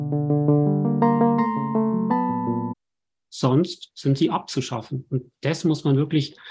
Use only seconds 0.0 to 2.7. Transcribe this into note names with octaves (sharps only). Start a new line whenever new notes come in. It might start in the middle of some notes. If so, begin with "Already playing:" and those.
Already playing: B2 D3
D3
D3
D3
G3
A#3
A#3 A#5 C6
A#3
A3 A#5 C6
C#3
A3
F#3
B3 A5 B5
A#2
A#2